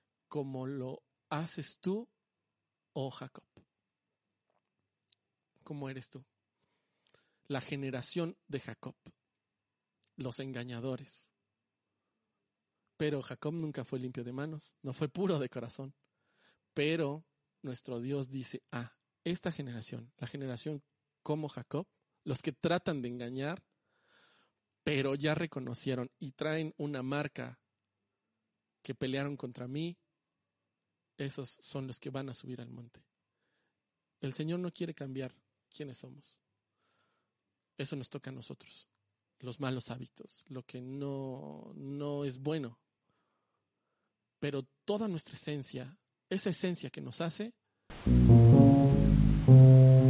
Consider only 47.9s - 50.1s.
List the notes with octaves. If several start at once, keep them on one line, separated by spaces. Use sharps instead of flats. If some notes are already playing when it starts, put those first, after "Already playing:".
B1
A#2
C#3
G#1
C3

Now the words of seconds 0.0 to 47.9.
como lo haces tú, oh Jacob. ¿Cómo eres tú? La generación de Jacob, los engañadores, pero Jacob nunca fue limpio de manos, no fue puro de corazón. Pero nuestro Dios dice, ah, esta generación, la generación como Jacob, los que tratan de engañar, pero ya reconocieron y traen una marca que pelearon contra mí, esos son los que van a subir al monte. El Señor no quiere cambiar quiénes somos. Eso nos toca a nosotros, los malos hábitos, lo que no, no es bueno pero toda nuestra esencia, esa esencia que nos hace,